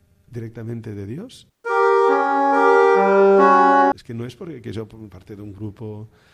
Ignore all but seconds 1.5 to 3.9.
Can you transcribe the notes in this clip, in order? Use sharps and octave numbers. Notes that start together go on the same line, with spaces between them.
G4 A#4
C#4
G4 A#4
G3
C#4 F#4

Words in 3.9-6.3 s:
Es que no es porque que yo por parte de un grupo,